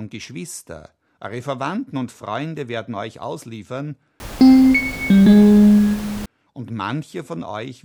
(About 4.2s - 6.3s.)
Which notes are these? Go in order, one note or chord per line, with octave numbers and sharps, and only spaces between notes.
C4
C#7
G3
G#3